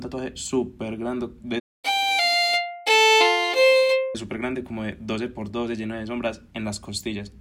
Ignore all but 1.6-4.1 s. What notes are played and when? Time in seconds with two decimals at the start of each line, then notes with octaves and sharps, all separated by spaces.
1.85 G5
2.18 F5
2.86 A4
3.21 F4
3.55 C5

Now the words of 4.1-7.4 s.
súper grande, como de 12 por 12, lleno de sombras en las costillas.